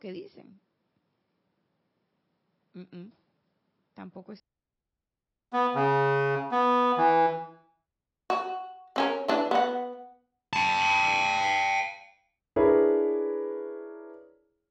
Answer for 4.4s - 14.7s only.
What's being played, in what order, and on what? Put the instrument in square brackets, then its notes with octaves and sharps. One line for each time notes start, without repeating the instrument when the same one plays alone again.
[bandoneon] B3
C#3
B3
E3
[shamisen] F#4
C4 C#4 A#4
E3 D4
B3 F#5
[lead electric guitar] G5 A5
[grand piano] D4 E4 G#4 A#4 B4 C#5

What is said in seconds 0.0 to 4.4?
que dicen. tampoco es